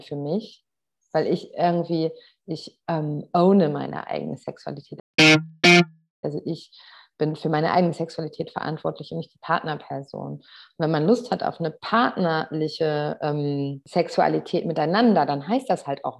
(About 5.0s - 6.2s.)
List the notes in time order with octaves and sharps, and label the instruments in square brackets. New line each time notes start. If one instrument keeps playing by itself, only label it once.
[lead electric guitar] D#3
F3